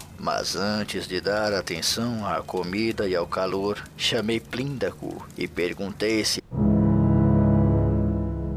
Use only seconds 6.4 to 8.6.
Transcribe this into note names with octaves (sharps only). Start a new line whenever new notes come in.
C#2 G#2 E3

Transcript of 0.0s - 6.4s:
Mas antes de dar atenção à comida e ao calor, chamei Plíndaco e perguntei se